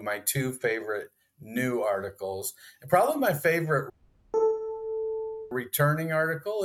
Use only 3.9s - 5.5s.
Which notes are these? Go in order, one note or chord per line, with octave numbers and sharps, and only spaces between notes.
A4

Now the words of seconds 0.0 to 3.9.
my two favorite new articles. And probably my favorite